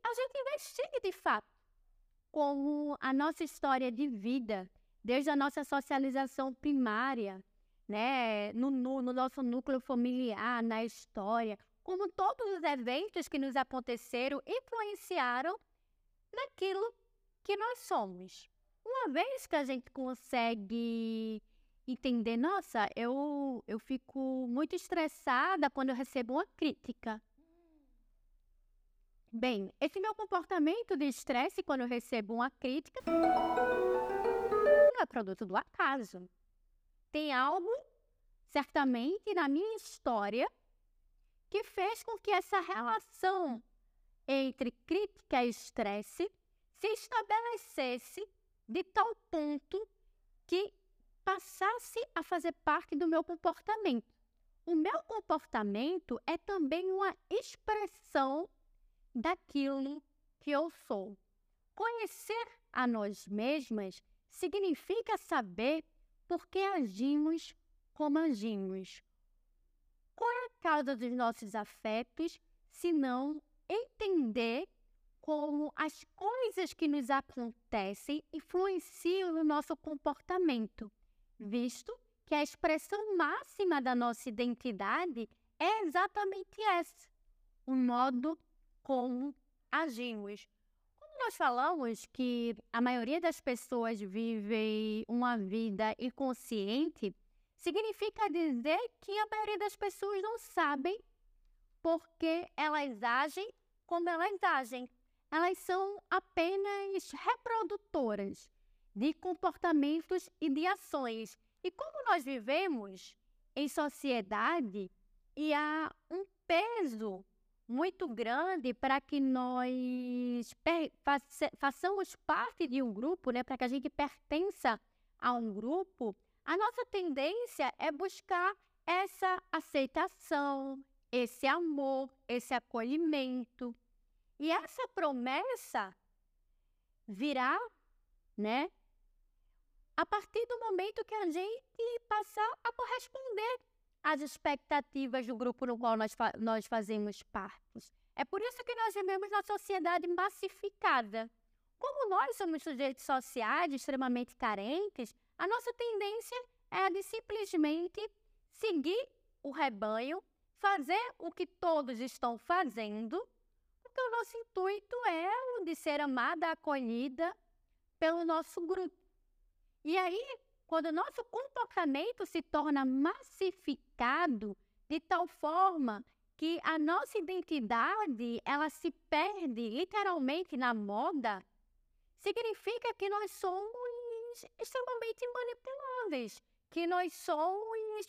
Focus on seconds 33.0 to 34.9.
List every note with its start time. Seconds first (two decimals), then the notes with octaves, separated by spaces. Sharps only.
33.07 E4
33.23 F#5
33.36 B5
33.57 B4
33.72 F#4
33.94 A5
34.09 G4
34.24 A#4
34.51 G#4
34.66 D5